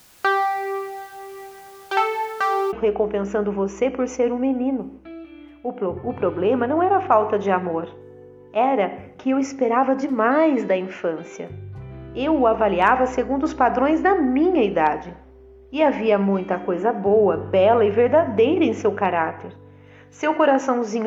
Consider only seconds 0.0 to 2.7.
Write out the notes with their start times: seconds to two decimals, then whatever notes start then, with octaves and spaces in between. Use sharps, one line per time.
0.25 G4
1.91 G4
1.97 A4
2.40 G4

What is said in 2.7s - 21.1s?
recompensando você por ser um menino. O, pro, o problema não era a falta de amor, era que eu esperava demais da infância. Eu o avaliava segundo os padrões da minha idade. E havia muita coisa boa, bela e verdadeira em seu caráter. Seu coraçãozinho